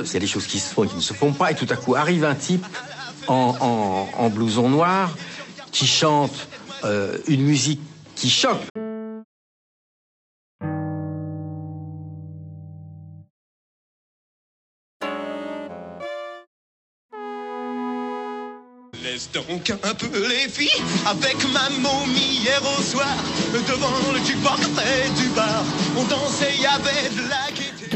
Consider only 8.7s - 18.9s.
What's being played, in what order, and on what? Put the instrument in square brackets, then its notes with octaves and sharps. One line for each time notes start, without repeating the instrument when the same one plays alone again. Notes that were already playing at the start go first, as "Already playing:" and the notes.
[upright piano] A3
[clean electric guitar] G2 D#3
[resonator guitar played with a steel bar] F#2 G#3 C#5 [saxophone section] D4 D#4
[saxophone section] F2
F4 D5
[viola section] B3 [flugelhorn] G#4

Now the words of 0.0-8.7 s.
Il y a des choses qui se font et qui ne se font pas, et tout à coup arrive un type en, en, en blouson noir qui chante euh, une musique qui choque.